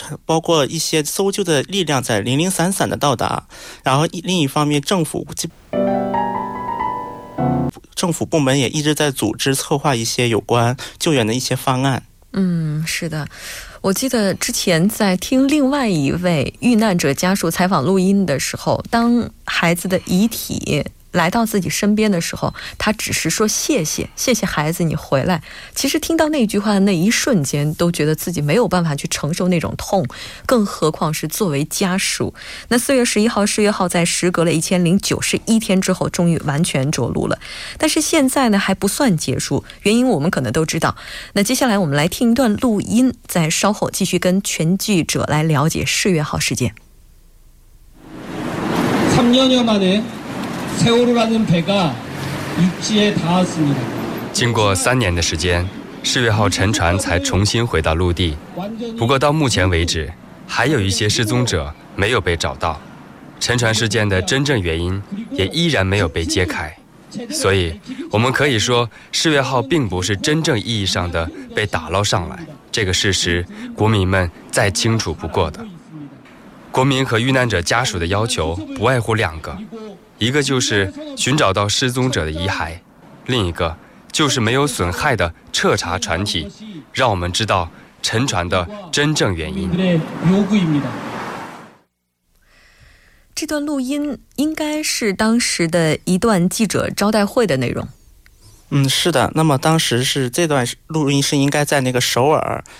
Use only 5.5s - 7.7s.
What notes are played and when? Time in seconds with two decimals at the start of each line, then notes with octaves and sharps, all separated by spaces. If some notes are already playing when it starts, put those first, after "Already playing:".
5.73 B2 G3 D5 E5
5.87 G5
5.93 E5 F#5
6.14 G#5 A#5
6.34 A5 B5
6.55 B5
6.68 A#5
6.80 A5 B5
7.38 E2 C#3 F3 E5 F#5